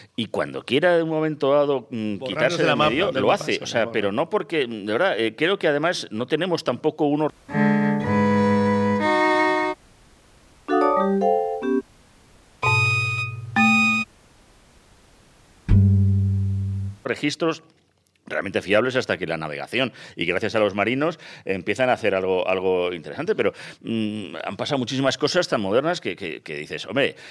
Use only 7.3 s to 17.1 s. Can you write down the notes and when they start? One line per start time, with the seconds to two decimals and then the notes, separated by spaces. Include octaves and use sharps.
7.51 D3 G#3
8.02 G#2 B4
9.01 D#4 F#4
10.68 D4 F#4 A4 F5 F#5 D#6
10.81 C#5 D5 A5 D6 D#6
10.97 G3 G4
11.21 A4 C5 F5 G5
11.62 B3 C#4 G4
12.63 G#2 B2 D#6
13.56 A3 D#6
15.69 G2 G#3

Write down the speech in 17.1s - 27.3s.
registros realmente fiables hasta que la navegación y gracias a los marinos eh, empiezan a hacer algo, algo interesante, pero mm, han pasado muchísimas cosas tan modernas que, que- dices, hombre,